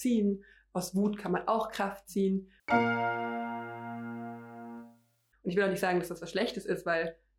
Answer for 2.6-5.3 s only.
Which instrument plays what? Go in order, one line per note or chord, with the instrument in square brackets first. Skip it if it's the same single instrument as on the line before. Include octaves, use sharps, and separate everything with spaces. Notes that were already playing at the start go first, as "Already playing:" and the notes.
[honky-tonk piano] A#2 A#3 F5 A#5 C#7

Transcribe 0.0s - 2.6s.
ziehen. Aus Wut kann man auch Kraft ziehen.